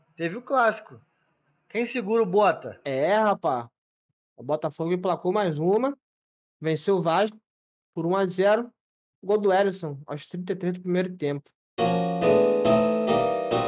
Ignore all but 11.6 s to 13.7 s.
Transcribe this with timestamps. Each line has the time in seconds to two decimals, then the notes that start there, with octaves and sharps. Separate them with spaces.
11.78 F3 A#3 C#4 F#4
12.22 A2 E3 G#3 B3 D4
12.65 A2 E3 A3 C4 D#4
13.07 E3 G3 A#3 D#4 G4
13.51 A#2 G3 C4 D#4 F#4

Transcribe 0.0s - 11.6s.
Teve o clássico. Quem segura o Bota? É, rapaz. O Botafogo emplacou mais uma. Venceu o Vasco por 1 a 0 Gol do Ellison, aos 33 do primeiro tempo.